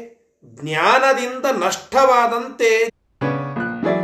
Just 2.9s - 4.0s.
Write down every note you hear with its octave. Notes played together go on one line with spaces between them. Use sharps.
C#3 B3 C#4 D4
A#1 F#6
E3 F#3 G#4 D5 E5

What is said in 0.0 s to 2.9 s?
ಜ್ಞಾನದಿಂದ ನಷ್ಟವಾದಂತೆ